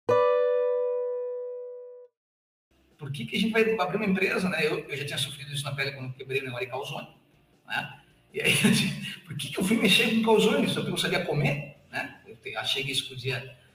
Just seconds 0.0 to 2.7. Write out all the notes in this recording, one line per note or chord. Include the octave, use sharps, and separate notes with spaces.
B4 D5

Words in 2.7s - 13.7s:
Por que, que a gente vai abrir uma empresa, né? Eu, eu já tinha sofrido isso na pele quando quebrei o negócio de calzone, né? E aí, por que, que eu fui mexer com calzone? Só porque eu sabia comer? Achei que isso podia